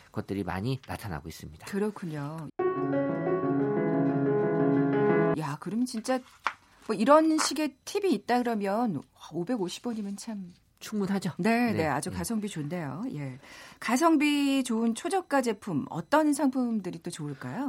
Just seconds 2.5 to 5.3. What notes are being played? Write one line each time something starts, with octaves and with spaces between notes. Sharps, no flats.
F#4
C#3
C#4
E3
F#4
C#3
G#3
E3
C#3
C#3
G#3
E3
C#3
C#3
G#3
E3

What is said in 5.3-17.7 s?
야, 그러면 진짜 뭐 이런 식의 팁이 있다 그러면 550원이면 참 충분하죠. 네, 네, 네, 아주 네. 가성비 좋네요. 예. 가성비 좋은 초저가 제품 어떤 상품들이 또 좋을까요?